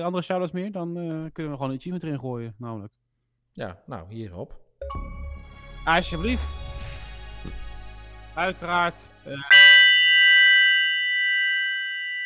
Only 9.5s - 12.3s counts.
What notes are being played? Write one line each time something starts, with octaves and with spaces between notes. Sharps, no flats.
G6 B6 F7 F#7